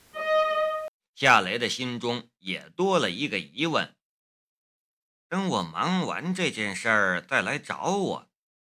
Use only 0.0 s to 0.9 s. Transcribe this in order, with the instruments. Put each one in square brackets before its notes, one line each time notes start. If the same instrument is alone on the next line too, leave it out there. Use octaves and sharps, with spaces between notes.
[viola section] D#5